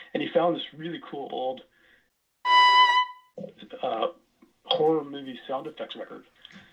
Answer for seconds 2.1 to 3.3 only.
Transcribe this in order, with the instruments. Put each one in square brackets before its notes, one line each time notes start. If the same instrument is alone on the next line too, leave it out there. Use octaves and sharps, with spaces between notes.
[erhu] B5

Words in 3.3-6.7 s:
uh, horror movie sound effects record.